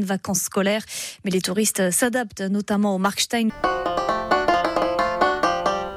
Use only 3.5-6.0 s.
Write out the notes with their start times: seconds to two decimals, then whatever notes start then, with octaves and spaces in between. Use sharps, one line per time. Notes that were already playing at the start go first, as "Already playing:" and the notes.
Already playing: D4
3.64 F3 F#4
3.86 F3
3.97 G4
4.09 A3
4.31 D4 F#4
4.48 F4
4.54 F3
4.65 E4
4.76 F3
4.82 E4
4.99 A3 F4
5.21 D4 F#4
5.43 F3 G4
5.66 G3 G4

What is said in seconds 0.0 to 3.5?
vacances scolaires. Mais les touristes s'adaptent, notamment au Markstein,